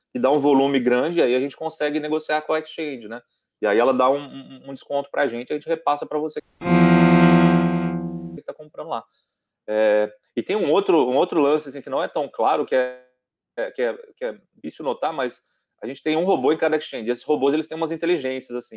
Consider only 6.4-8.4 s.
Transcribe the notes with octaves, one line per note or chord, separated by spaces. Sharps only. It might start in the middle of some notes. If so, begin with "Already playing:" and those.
E2 F3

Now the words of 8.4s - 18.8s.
que está comprando lá. É, e tem um outro, um outro lance assim, que não é tão claro, que é, que é, que é difícil notar, mas a gente tem um robô em cada exchange. Esses robôs eles têm umas inteligências assim.